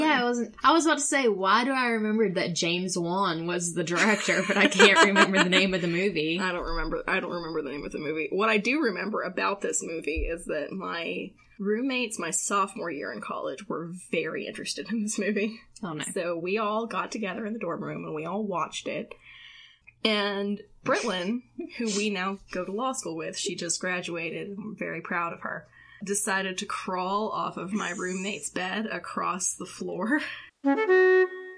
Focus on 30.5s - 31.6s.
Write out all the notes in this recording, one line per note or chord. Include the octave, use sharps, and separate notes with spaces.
C#4
A4
F#4